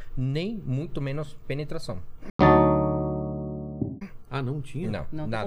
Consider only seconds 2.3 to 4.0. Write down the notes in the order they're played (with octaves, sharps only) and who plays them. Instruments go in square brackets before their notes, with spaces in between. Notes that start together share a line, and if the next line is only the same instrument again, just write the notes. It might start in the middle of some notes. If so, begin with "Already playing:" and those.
[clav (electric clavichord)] D2 F#3 D#4 A5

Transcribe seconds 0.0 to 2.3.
Nem muito menos penetração.